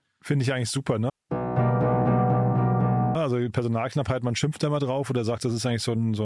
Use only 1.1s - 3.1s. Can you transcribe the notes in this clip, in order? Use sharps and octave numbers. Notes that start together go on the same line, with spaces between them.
B1
B2 G3 A#3
B1
B2 G3 A#3
B1
B2 G3 A#3
B1